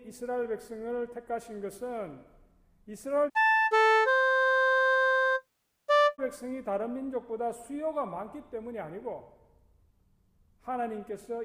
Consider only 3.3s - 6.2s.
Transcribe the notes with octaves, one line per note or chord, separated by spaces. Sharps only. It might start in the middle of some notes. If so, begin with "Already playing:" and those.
A5
A4
C5
D5